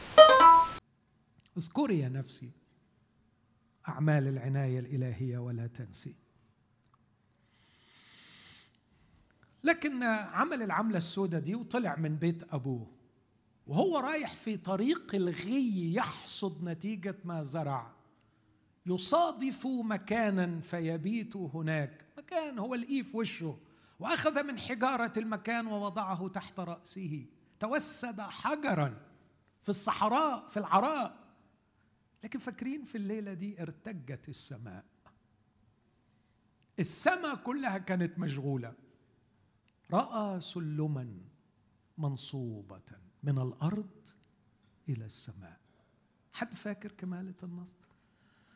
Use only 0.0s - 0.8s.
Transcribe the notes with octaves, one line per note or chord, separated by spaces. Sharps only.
D#5
C5
E4